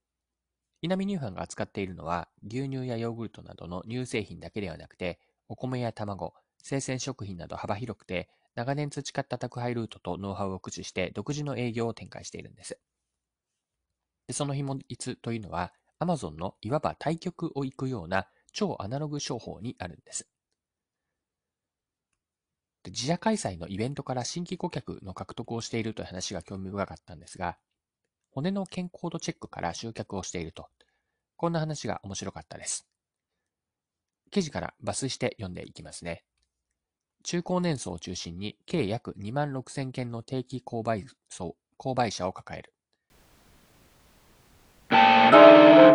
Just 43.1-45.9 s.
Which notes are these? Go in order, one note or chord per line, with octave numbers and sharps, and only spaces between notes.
A#2 A3 G5 A5
D3 G#3 D#4 D5 E5
C5